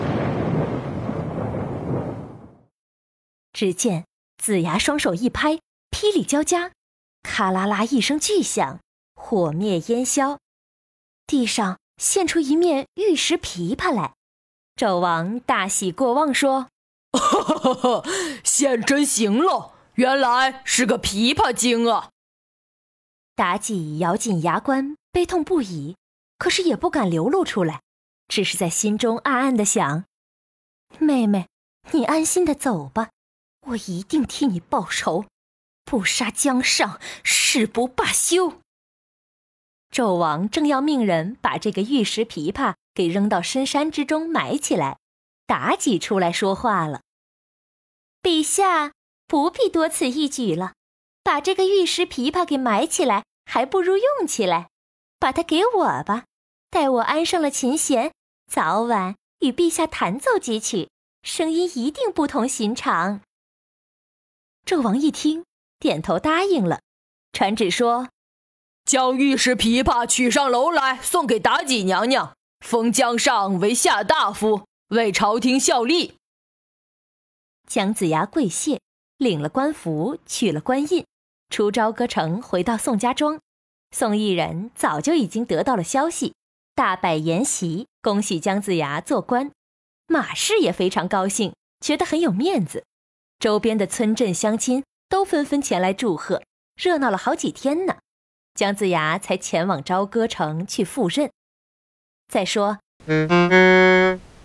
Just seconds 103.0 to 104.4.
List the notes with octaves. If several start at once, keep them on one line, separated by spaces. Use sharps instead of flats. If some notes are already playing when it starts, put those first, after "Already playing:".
D#3
F3
F#3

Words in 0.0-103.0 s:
只见子牙双手一拍，霹雳交加，咔啦啦一声巨响。火灭烟消，地上现出一面玉石琵琶来。纣王大喜过望，说：“现真行了，原来是个琵琶精啊！”妲己咬紧牙关，悲痛不已，可是也不敢流露出来，只是在心中暗暗的想：“妹妹，你安心的走吧，我一定替你报仇，不杀姜尚，誓不罢休。”纣王正要命人把这个玉石琵琶给扔到深山之中埋起来，妲己出来说话了：“陛下不必多此一举了，把这个玉石琵琶给埋起来，还不如用起来。把它给我吧，待我安上了琴弦，早晚与陛下弹奏几曲，声音一定不同寻常。”纣王一听，点头答应了，传旨说。将玉石琵琶取上楼来，送给妲己娘娘，封姜尚为下大夫，为朝廷效力。姜子牙跪谢，领了官服，取了官印，出朝歌城，回到宋家庄。宋义人早就已经得到了消息，大摆筵席，恭喜姜子牙做官。马氏也非常高兴，觉得很有面子。周边的村镇乡亲都纷纷前来祝贺，热闹了好几天呢。姜子牙才前往朝歌城去赴任。再说，